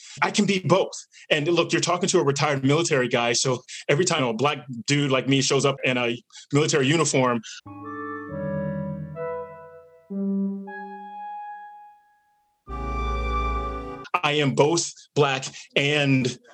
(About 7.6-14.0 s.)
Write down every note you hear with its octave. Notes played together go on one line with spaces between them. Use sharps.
G#2 D4 G#5 C#6
A4 D6
F2 D3 D#3 G3 C#5
B4 E5
G3
G#5
A#1 A2 C#3 E3 B3 G4 D6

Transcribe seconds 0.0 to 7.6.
I can be both. And look, you're talking to a retired military guy. So every time a black dude like me shows up in a military uniform,